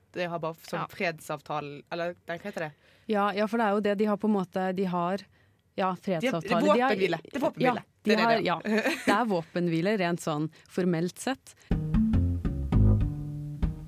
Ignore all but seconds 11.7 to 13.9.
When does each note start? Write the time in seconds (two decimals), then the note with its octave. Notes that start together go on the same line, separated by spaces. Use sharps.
11.71 D#3
11.94 A3
12.13 F2
12.45 C#2
12.72 G#1
13.00 D3
13.62 D#3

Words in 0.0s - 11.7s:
Det har bare sånn Ja. fredsavtale Eller hva heter det? Ja, ja, for det er jo det de har på en måte De har ja, fredsavtale. Det er De våpenhvile. Det er våpenhvile. De er har, er. ja, det er våpenhvile rent sånn formelt sett,